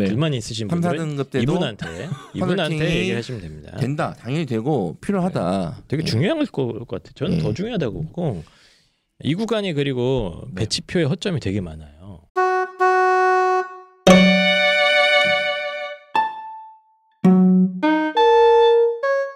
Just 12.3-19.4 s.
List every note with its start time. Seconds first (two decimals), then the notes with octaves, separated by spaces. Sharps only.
12.37 F#4
12.80 F#4
14.07 F#3 C#5 D5 F#5
16.15 A5
17.24 F#3
17.83 D#4
18.17 A#4 A5
19.03 C#5